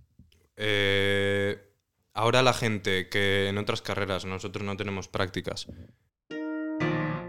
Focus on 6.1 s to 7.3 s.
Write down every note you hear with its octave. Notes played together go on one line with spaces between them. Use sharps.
D#4 A#4
B1 A#2 D#3 F3 D5 D#5 B6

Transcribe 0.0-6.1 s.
eh, ahora la gente que en otras carreras nosotros no tenemos prácticas,